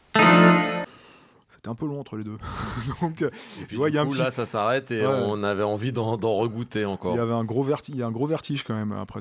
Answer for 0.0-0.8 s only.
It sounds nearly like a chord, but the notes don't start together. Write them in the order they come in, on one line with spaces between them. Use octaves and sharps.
A3 D#4 F3 D4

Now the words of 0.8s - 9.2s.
C'était un peu long entre les deux. Donc, et puis ouais, du coup, là, ça s'arrête et on avait envie d'en regoûter encore. Il y avait un gros, vertige, il y a un gros vertige quand même après